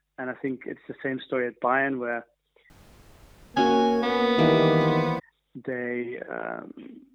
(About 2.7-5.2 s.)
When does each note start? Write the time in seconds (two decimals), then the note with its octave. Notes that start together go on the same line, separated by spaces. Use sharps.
3.57 A#3 C#4 F#4 G#5
4.03 A#3 B3
4.38 D#3 E3 G3 A#3
4.81 C5